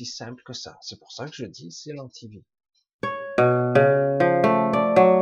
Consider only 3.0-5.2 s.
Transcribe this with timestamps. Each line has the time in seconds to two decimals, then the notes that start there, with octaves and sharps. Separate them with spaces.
3.03 C#5
3.38 B2
3.75 C#3
4.20 F3
4.44 A3
4.73 D5
4.96 F#3